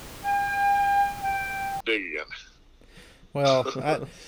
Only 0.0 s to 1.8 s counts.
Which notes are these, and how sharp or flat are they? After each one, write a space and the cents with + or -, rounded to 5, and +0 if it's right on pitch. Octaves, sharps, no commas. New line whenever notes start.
G5 +40
G5 +0